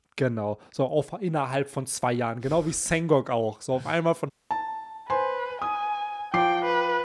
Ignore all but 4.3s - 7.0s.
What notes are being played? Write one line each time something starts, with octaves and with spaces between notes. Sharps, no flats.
A5
B4 C5 G#5 C6
G#5 D#6
F3 G5 D6 C7
B4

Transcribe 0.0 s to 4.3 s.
Genau, so auf, innerhalb von zwei Jahren, genau wie Sengok auch, so auf einmal von